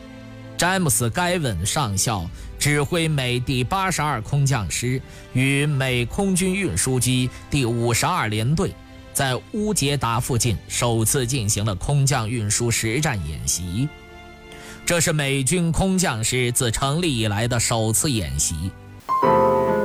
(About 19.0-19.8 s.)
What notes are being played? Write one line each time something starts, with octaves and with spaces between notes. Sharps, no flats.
C6
E2 C3 F3 A3 B5
F3 G#3